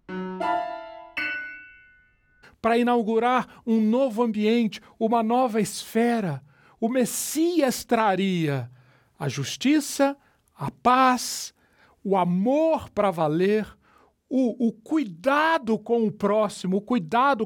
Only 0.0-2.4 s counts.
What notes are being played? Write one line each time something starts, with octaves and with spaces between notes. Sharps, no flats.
F#3
E4 F5 A5 B5
F#6 C7 C#7 E7